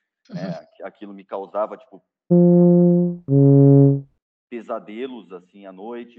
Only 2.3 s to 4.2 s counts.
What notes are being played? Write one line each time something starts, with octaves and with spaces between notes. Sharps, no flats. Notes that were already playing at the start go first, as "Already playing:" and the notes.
Already playing: F3
C#3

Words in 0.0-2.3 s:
Né? Aquilo me causava, tipo,